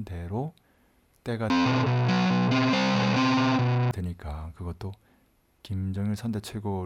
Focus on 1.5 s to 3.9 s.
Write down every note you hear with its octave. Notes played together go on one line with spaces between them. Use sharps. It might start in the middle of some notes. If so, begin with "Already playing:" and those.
Already playing: C4 A4
B2
B2
F#3
B2
C4
G3 C5
B2
C4
B2
B2